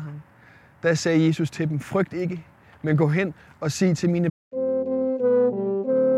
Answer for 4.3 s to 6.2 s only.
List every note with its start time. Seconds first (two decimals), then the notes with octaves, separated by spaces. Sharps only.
4.53 F#2 F#3 A3 C4 C5
4.86 C4 C5
5.19 B2 A3 B3 B4
5.52 G3 G4
5.85 D3 F#3 A3 C4 C5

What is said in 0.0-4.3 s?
ham. Da sagde Jesus til dem, frygt ikke, men gå hen og sig til mine